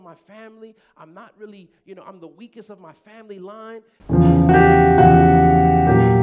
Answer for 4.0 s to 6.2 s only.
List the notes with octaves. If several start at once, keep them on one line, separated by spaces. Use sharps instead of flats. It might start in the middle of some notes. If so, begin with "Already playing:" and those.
E2 C#3 F3
F#4
G4
E2 C#3 F3 F#4
A#2 F#3 A#3 G4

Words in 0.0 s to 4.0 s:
my family? I'm not really, you know, I'm the weakest of my family line.